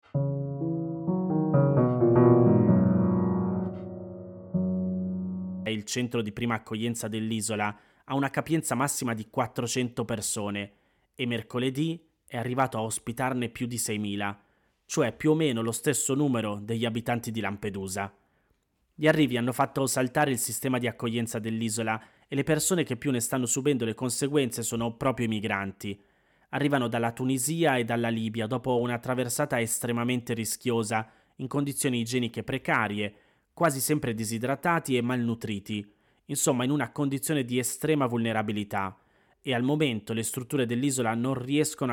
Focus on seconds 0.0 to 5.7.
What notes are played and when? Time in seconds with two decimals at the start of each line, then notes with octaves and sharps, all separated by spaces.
0.14 C#3
0.61 E3
1.07 F#3
1.30 D#3
1.54 C#3
1.77 B2
2.00 A#2
2.15 B2
2.23 A#2
2.46 G#2
2.69 F#2
4.54 F#2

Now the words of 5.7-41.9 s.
il centro di prima accoglienza dell'isola, ha una capienza massima di 400 persone e mercoledì è arrivato a ospitarne più di 6.000, cioè più o meno lo stesso numero degli abitanti di Lampedusa. Gli arrivi hanno fatto saltare il sistema di accoglienza dell'isola e le persone che più ne stanno subendo le conseguenze sono proprio i migranti arrivano dalla Tunisia e dalla Libia dopo una traversata estremamente rischiosa, in condizioni igieniche precarie, quasi sempre disidratati e malnutriti, insomma in una condizione di estrema vulnerabilità, e al momento le strutture dell'isola non riescono